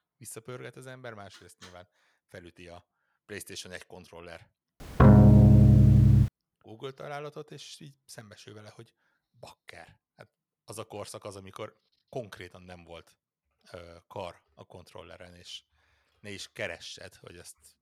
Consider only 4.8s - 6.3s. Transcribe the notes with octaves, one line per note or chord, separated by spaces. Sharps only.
C2 G#2